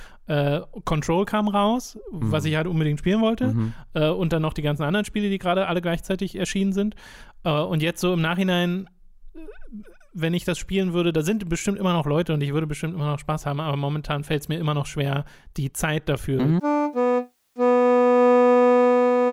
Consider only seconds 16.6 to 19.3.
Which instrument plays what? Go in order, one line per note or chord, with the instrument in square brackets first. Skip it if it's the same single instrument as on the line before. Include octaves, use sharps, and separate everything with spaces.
[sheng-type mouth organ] D4
B3
B3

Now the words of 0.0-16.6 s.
Äh, Control kam raus, was Mhm. ich halt unbedingt spielen wollte. Mhm. Äh, und dann noch die ganzen anderen Spiele, die gerade alle gleichzeitig erschienen sind. Äh, und jetzt so im Nachhinein, äh, wenn ich das spielen würde, da sind bestimmt immer noch Leute und ich würde bestimmt immer noch Spaß haben, aber momentan fällt es mir immer noch schwer, die Zeit dafür Mhm.